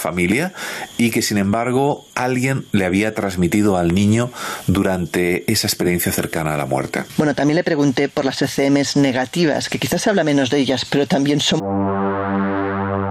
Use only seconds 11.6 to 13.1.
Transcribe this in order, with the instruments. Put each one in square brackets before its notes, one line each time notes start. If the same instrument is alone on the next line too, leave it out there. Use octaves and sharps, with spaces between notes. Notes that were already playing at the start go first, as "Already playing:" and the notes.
Already playing: [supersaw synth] G2
G2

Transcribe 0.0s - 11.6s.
familia y que sin embargo alguien le había transmitido al niño durante esa experiencia cercana a la muerte. Bueno, también le pregunté por las ECMs negativas, que quizás se habla menos de ellas, pero también son